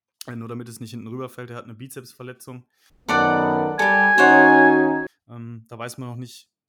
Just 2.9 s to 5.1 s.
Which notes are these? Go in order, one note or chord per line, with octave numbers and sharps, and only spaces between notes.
F#2 D#3 B3 A4 D5 F#5
G3 G4 A4 G#5
D#3 C#4 D#4 F#4 C5 C#5 F#5